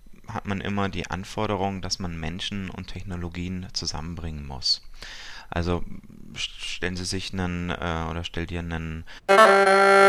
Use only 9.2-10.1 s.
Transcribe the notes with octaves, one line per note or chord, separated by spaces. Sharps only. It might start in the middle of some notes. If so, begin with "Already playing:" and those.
G3
A3
G3
G3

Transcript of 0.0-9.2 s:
hat man immer die Anforderung, dass man Menschen und Technologien zusammenbringen muss. Also stellen Sie sich einen äh, oder stell dir einen,